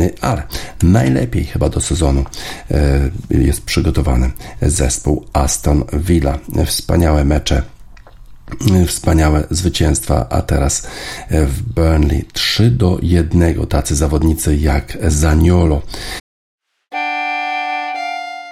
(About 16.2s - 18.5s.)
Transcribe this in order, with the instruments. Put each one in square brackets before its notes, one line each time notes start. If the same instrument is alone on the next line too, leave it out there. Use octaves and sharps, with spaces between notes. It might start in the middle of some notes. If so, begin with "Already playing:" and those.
[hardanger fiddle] D4 [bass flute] F#5 [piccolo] G5
[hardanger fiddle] F5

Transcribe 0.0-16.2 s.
Ale najlepiej chyba do sezonu jest przygotowany zespół Aston Villa. Wspaniałe mecze wspaniałe zwycięstwa, a teraz w Burnley 3 do 1 tacy zawodnicy jak Zaniolo.